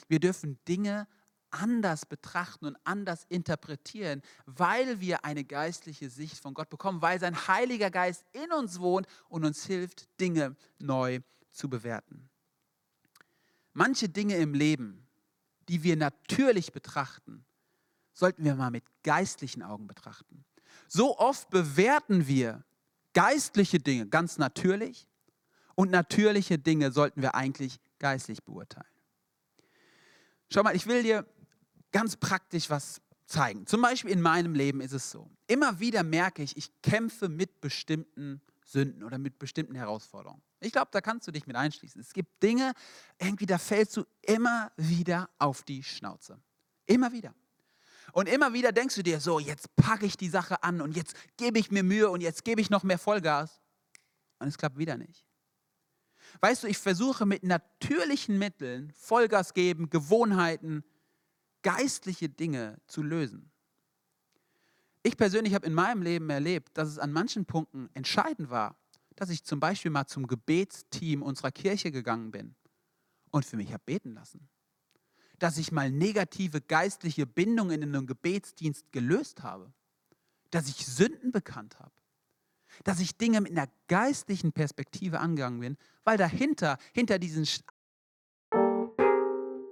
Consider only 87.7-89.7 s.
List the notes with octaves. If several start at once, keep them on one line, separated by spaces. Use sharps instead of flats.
G3 A#3 A4
C4 G4 G#4 A#4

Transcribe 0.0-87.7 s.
Wir dürfen Dinge anders betrachten und anders interpretieren, weil wir eine geistliche Sicht von Gott bekommen, weil sein Heiliger Geist in uns wohnt und uns hilft, Dinge neu zu bewerten. Manche Dinge im Leben, die wir natürlich betrachten, sollten wir mal mit geistlichen Augen betrachten. So oft bewerten wir geistliche Dinge ganz natürlich und natürliche Dinge sollten wir eigentlich geistlich beurteilen. Schau mal, ich will dir ganz praktisch was zeigen. Zum Beispiel in meinem Leben ist es so. Immer wieder merke ich, ich kämpfe mit bestimmten Sünden oder mit bestimmten Herausforderungen. Ich glaube, da kannst du dich mit einschließen. Es gibt Dinge, irgendwie da fällst du immer wieder auf die Schnauze. Immer wieder. Und immer wieder denkst du dir so, jetzt packe ich die Sache an und jetzt gebe ich mir Mühe und jetzt gebe ich noch mehr Vollgas. Und es klappt wieder nicht. Weißt du, ich versuche mit natürlichen Mitteln Vollgas geben, Gewohnheiten, geistliche Dinge zu lösen. Ich persönlich habe in meinem Leben erlebt, dass es an manchen Punkten entscheidend war, dass ich zum Beispiel mal zum Gebetsteam unserer Kirche gegangen bin und für mich habe beten lassen. Dass ich mal negative geistliche Bindungen in einem Gebetsdienst gelöst habe. Dass ich Sünden bekannt habe. Dass ich Dinge mit einer geistlichen Perspektive angegangen bin, weil dahinter, hinter diesen